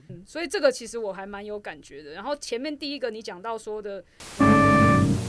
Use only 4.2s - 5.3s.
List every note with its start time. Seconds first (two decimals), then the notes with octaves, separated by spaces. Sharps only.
4.40 G1 G#2 G#3 A3 C#4 D5
4.74 F#2 A#2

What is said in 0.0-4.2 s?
嗯，所以这个其实我还蛮有感觉的。然后前面第一个你讲到说的